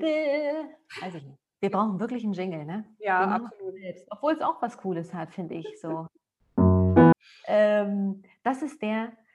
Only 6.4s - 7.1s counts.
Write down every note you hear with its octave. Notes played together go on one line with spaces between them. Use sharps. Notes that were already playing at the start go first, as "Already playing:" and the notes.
F#2
E3 B3